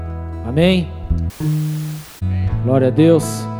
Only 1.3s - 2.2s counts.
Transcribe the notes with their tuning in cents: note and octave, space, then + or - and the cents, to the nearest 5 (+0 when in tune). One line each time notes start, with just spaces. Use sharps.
D#3 -25